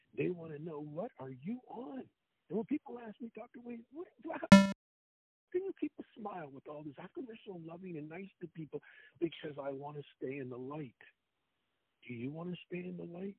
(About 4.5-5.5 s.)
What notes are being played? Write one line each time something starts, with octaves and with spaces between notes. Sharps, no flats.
G3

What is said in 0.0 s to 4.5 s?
They want to know, what are you on? And when people ask me, Dr. Wayne, what, how